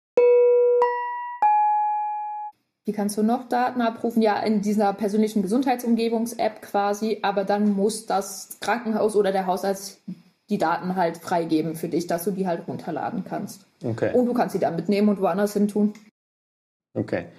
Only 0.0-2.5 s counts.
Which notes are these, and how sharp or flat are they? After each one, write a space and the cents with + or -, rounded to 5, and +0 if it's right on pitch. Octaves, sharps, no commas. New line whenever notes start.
B4 -25
B5 -30
G#5 +25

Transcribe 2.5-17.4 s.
wie kannst du noch Daten abrufen? Ja, in dieser persönlichen Gesundheitsumgebungs-App quasi, aber dann muss das Krankenhaus oder der Hausarzt die Daten halt freigeben für dich, dass du die halt runterladen kannst. Okay. Und du kannst sie dann mitnehmen und woanders hin tun. Okay.